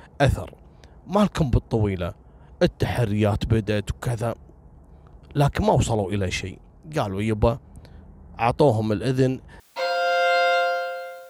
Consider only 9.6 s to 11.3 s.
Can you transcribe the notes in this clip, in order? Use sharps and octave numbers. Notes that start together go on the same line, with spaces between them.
C5 F5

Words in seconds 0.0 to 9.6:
أثر. مالكم بالطويلة. التحريات بدأت وكذا لكن ما وصلوا إلى شيء. قالوا يبا أعطوهم الإذن